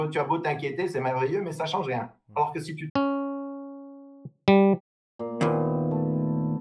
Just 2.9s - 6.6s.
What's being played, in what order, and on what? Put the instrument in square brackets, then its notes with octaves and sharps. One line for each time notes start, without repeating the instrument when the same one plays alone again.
[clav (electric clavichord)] C#4
G3
[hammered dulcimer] A#2
[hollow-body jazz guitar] D#2 A#2 [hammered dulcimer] B3 C4 E4
[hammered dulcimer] A3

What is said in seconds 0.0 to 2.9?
tu as beau t'inquiéter, c'est merveilleux, mais ça change rien. Hmm. Alors que si tu